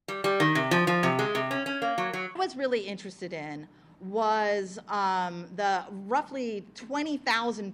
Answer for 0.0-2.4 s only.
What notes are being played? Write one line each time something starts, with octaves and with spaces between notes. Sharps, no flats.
G3
G3
D#3
C3
F3
F3
C3
G#3
C3
C#4
C#4
A#3
F#3
F#3